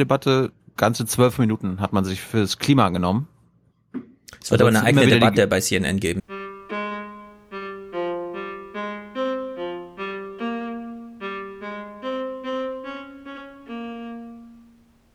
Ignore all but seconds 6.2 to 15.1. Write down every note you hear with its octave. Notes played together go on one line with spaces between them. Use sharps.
G3
G#3
G3
F3
G3
G#3
C4
F3
G3
A#3
G3
G#3
C4
C4
C#4
C#4
A#3